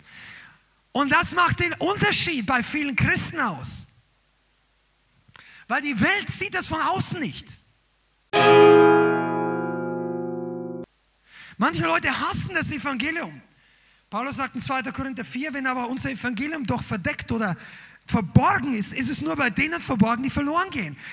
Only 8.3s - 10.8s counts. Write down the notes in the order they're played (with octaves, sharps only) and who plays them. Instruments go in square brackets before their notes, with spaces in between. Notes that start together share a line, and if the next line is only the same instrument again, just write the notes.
[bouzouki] B2 F3 E4 G#4